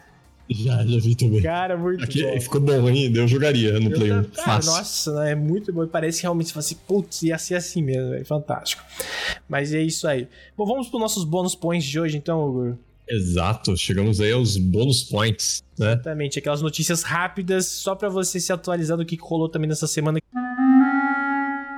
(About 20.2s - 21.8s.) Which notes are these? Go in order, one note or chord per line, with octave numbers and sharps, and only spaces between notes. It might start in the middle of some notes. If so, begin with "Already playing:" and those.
B3
C4
C#4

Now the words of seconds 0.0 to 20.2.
Já, já vi também. Cara, muito Aqui, bom. Ficou bom ainda, eu jogaria no eu Play 1. Fácil. Nossa, é muito bom. Parece realmente assim, putz, ia ser assim mesmo, é fantástico. Mas é isso aí. Bom, vamos para os nossos bônus points de hoje, então, Hugo. Exato, chegamos aí aos bônus points. Né? Exatamente, aquelas notícias rápidas, só para você se atualizar do que rolou também nessa semana